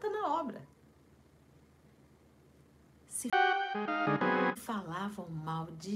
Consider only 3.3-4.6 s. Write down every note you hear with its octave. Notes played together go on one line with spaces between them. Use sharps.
F#4 G4 F#5 G5
G5
G#3
D#4 F5
D3 G#3 D#4
F#3 B3 C4 G#4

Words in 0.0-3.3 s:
tá na obra. Se